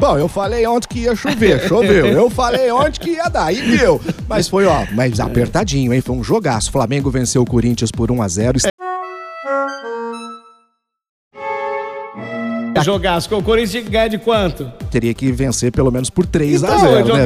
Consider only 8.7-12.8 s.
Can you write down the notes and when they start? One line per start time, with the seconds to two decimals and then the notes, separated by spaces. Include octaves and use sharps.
8.80 F#4
9.02 E5
9.45 C#4
9.68 G6
9.83 A#3
10.12 E6
11.35 G#4 A4 C#5
12.15 A#2 E5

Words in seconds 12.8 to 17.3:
É jogaço. O Corinthians tinha que ganhar de quanto? Teria que vencer pelo menos por 3 então, a 0 jogaço.